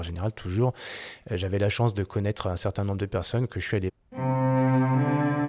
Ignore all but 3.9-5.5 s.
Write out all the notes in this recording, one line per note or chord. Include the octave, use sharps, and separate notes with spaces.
C3
D3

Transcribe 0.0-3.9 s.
général toujours, euh, j'avais la chance de connaître un certain nombre de personnes que je suis allé